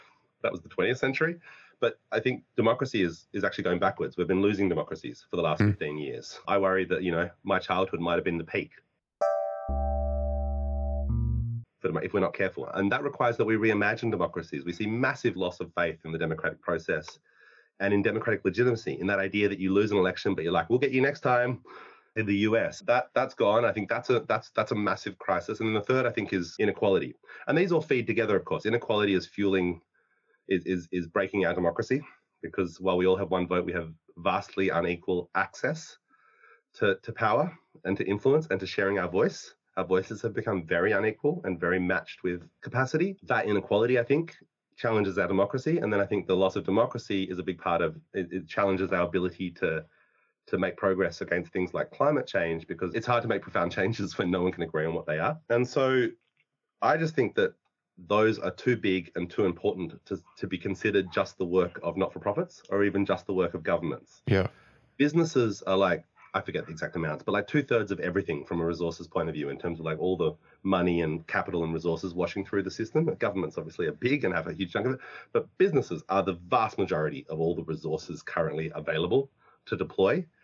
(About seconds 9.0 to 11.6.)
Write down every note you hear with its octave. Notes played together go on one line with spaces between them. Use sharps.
D5 E5 G5
C#2
A#2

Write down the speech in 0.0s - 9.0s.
that was the 20th century. But I think democracy is is actually going backwards. We've been losing democracies for the last hmm. 15 years. I worry that you know my childhood might have been the peak